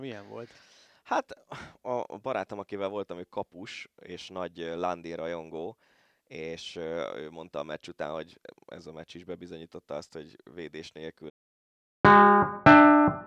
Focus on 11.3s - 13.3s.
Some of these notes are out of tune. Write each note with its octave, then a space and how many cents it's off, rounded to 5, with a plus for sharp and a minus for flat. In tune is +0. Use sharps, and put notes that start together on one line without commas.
G#3 -35 F#4 +0
D4 +20 E5 +0 G5 +30